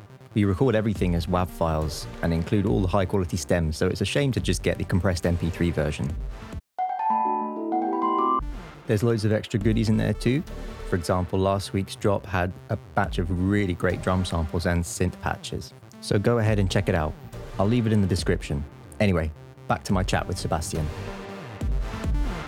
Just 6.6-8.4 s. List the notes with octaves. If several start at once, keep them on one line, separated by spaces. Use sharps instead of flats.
F#5
G5
A5
A3 B5
D4 F#4
A3
E4 A4
B3 F#5
G5
E4 G4
B5
A3 C6
C4 F#4 D6